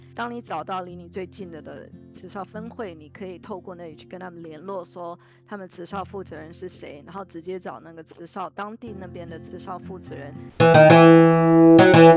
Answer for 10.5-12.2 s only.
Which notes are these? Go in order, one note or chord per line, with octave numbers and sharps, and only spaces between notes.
E3
D#3
E3
F#3
E3